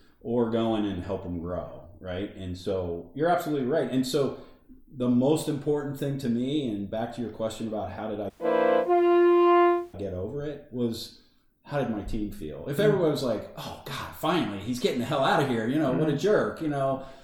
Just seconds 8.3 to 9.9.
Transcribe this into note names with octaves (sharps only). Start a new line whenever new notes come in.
F3 A#3 D4 E4 B4 C5
F4